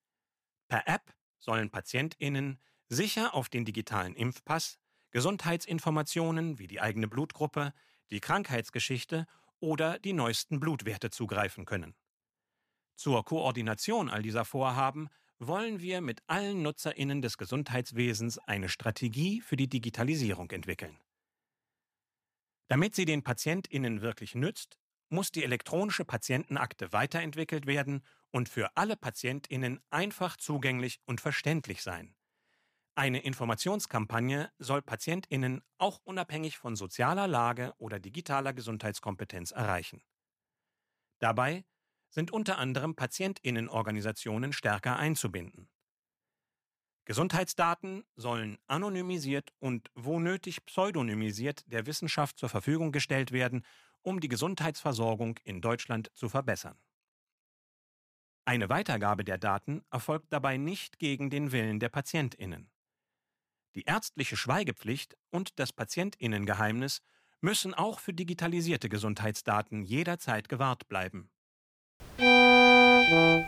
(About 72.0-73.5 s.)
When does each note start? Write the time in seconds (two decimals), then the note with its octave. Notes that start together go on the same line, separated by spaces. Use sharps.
72.20 B3 G5
73.09 E3